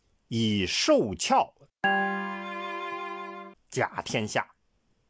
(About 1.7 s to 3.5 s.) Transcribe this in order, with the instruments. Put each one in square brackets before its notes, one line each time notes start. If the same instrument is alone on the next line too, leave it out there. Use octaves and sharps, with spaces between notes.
[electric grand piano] G3 [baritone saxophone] F4 [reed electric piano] G5 [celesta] G#6 F7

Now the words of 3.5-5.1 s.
甲天下，